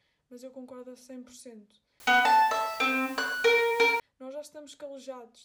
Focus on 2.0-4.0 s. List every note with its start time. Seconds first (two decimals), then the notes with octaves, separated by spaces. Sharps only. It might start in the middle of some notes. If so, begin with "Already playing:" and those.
2.07 B3
2.25 A5
2.51 E5
2.80 C4
3.18 F#6
3.44 A#4
3.80 A#4